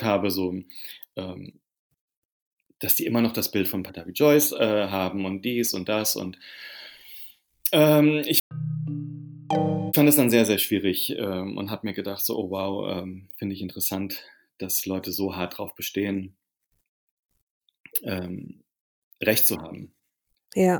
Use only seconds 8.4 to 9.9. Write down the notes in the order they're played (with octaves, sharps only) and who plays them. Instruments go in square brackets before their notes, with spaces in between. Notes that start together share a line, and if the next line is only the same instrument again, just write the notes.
[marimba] B2 D#3
D4
[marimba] A2 F#3 [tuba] D#3 [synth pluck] B4 D5 G5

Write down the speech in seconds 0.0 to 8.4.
habe, so, ähm, dass die immer noch das Bild von Patavi Joyce äh, haben und dies und das und ähm, ich